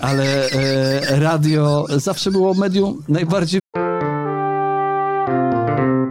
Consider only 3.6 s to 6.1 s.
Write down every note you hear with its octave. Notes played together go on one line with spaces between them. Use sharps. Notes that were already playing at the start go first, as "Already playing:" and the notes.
F3 A4
D3
G4
C3 F4
A#2
D3
C3